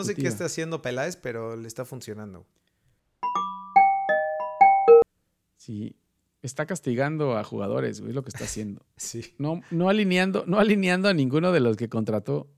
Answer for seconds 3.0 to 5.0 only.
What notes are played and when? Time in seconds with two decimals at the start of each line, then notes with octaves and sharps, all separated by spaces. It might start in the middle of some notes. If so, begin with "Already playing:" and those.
3.23 B5
3.35 D6
3.76 G5
4.09 D#5
4.40 B5
4.61 G5
4.88 A#4